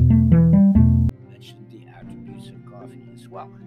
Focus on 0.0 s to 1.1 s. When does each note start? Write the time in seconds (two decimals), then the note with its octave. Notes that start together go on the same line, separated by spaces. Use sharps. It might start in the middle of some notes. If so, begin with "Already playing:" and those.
Already playing: E2 B2
0.10 A3
0.32 E3
0.53 G3
0.75 E2 B2 A3